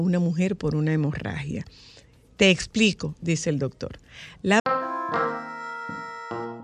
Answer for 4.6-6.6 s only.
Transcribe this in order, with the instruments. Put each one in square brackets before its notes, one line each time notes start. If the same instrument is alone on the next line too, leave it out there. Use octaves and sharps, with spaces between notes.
[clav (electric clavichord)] C4 [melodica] D#4 D#5
[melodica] E4 F4
[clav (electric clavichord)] D#3 A#3 C4 [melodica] A#4 E5
[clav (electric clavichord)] A#2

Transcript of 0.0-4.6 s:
una mujer por una hemorragia? Te explico, dice el doctor. La